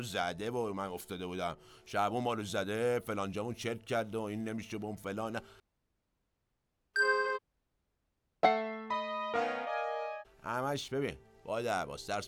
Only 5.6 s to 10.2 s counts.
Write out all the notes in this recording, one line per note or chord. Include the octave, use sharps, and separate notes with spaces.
G#4 C5 G6
A3 E5 F#5 C7
D#5 B5
D#3 B3 C#4 A#4 F5
D5 D#5 G#5